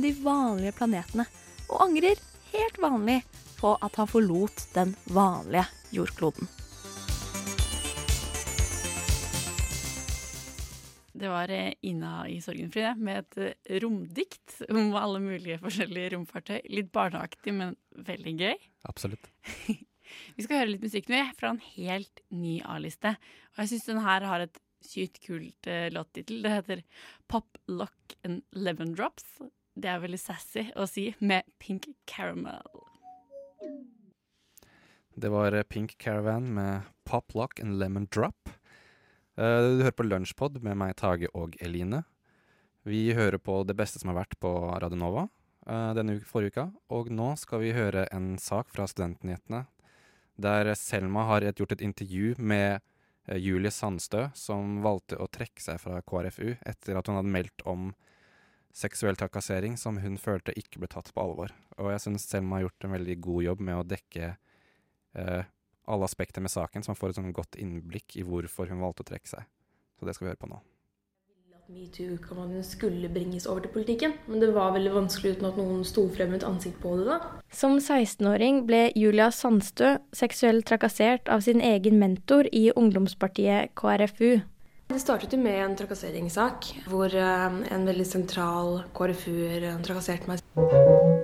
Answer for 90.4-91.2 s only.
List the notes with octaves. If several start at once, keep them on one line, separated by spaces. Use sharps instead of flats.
D#3 B4
C#3 C#5
D#3 B4
E3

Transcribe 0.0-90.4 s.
de vanlige planetene, og angrer helt vanlig på at han forlot den vanlige jordkloden. Det var eh, Ina i Sorgenfri det, med et eh, romdikt om alle mulige forskjellige romfartøy. Litt barneaktig, men veldig gøy. Absolutt. Vi skal høre litt musikk nå, fra en helt ny A-liste. Og jeg syns den her har et sykt kult uh, låttittel. Det heter Pop Lock and Lemon Drops. Det er veldig sassy å si, med Pink Caramel. Det var eh, Pink Caravan med Pop Lock and Lemon Drop. Eh, Du hører på Lunsjpod med meg, Tage og Eline. Vi hører på det beste som har vært på Radionova eh, denne forrige uka. Og nå skal vi høre en sak fra Studentnyhetene der Selma har gjort et intervju med Julie Sandstø, som valgte å trekke seg fra KrFU etter at hun hadde meldt om seksuell trakassering som hun følte ikke ble tatt på alvor. Og jeg syns Selma har gjort en veldig god jobb med å dekke eh, alle aspekter med saken, så man får et sånn godt innblikk i hvorfor hun valgte å trekke seg. Så det skal vi høre på nå. Metoo-kampanjen skulle bringes over til politikken, men det var veldig vanskelig uten at noen sto frem med et ansikt på det. da. Som 16-åring ble Julia Sandstø seksuelt trakassert av sin egen mentor i ungdomspartiet KrFU. Det startet jo med en trakasseringssak hvor eh, en veldig sentral KrFU-er trakasserte meg